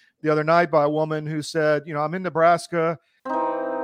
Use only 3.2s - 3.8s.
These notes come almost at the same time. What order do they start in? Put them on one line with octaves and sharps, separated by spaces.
C4 D#4 E3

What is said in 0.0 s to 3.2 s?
the other night by a woman who said, you know, I'm in Nebraska.